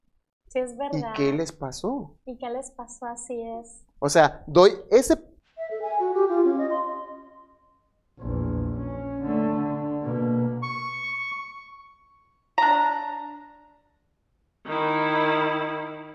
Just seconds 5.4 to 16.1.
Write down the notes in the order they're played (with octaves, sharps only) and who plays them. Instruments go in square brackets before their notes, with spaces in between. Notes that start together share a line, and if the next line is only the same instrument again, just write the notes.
[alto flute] E5
A4
G#5
F#4
G4
F4
C#4
D#5
C6
[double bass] A#1 E2
C#4
D3 A3
D3
B2 A#3
[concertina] C#6
[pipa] D4 A#5
[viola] D#3 E4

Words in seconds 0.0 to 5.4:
Sí, es y verdad. qué les pasó. ¿Y qué les pasó? Así es. O sea, doy ese,